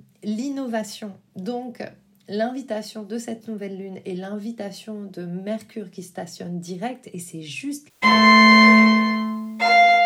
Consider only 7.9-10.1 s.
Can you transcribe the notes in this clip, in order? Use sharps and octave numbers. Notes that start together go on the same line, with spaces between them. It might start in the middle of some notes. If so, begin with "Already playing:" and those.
A3 C6
F5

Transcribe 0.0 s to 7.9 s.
l'innovation. Donc, l'invitation de cette nouvelle lune et l'invitation de Mercure qui stationne direct, et c'est juste